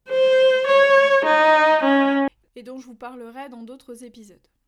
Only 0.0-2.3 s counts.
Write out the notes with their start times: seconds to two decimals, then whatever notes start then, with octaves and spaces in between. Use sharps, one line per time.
0.10 C5
0.68 C#5
1.26 D#4
1.84 C#4